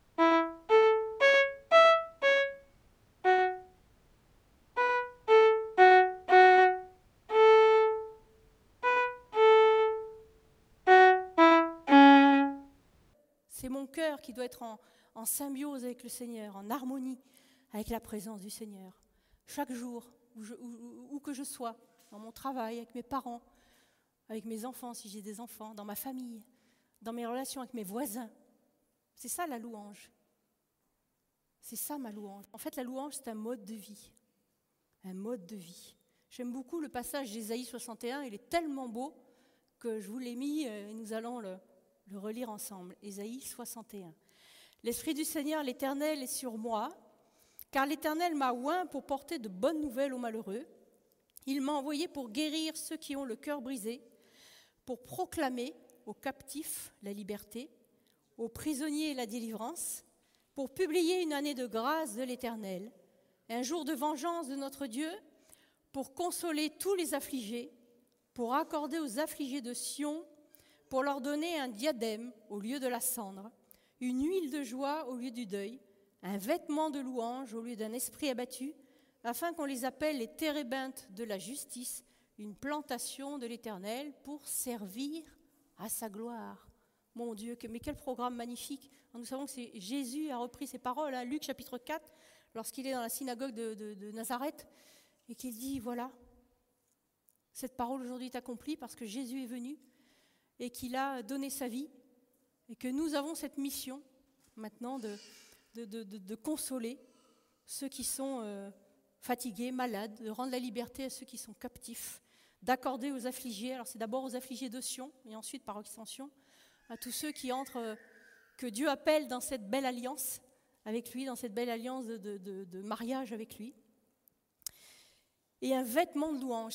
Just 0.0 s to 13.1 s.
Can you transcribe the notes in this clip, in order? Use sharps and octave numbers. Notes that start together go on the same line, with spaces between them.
E4
A4
C#5
E5
C#5
F#4
B4
A4
F#4
F#4
A4
B4
A4
F#4
E4
C#4